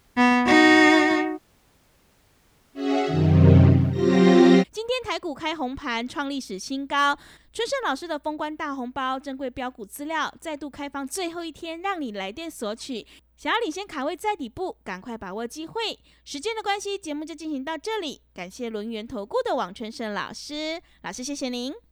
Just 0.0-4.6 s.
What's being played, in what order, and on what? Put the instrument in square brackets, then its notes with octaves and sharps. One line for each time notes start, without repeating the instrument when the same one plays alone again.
[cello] B3
D#4 F#4
[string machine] C#4 F#4 G#4 E5 F#5
F#2 C3 D#3
F#3 C4 F4 G4 C5 A#6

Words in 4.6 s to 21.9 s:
今天台股开红盘，创历史新高。春盛老师的封关大红包，珍贵标股资料再度开放，最后一天让你来电索取。想要领先卡位在底部，赶快把握机会。时间的关系，节目就进行到这里。感谢轮源投顾的王春盛老师，老师谢谢您。